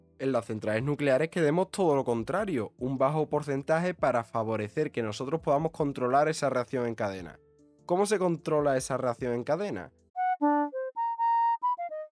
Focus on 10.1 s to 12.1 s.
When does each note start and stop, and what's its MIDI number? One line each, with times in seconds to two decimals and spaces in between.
10.16 10.33 78
10.41 10.63 62
10.73 10.89 72
10.96 11.16 82
11.18 11.54 82
11.63 11.73 83
11.78 11.90 77
11.90 12.02 75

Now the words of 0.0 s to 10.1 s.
En las centrales nucleares queremos todo lo contrario, un bajo porcentaje para favorecer que nosotros podamos controlar esa reacción en cadena. ¿Cómo se controla esa reacción en cadena?